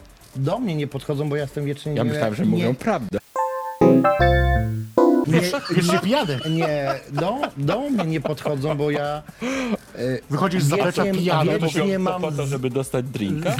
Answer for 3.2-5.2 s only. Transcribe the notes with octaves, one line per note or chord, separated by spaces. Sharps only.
C5 A5
C3 E3 F#3 C4 E4 G#4
D5 G5 C6 E6
C2 F4 C5 A6 C#7
A2
C4 D4 E4 F4 B4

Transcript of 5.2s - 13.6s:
Nie, jeszcze pijany? nie, do, do mnie nie podchodzą, bo ja e, Wychodzisz z zaplecza wiecznie, pijany, wiecznie mówią, mam Po to, żeby dostać drinka?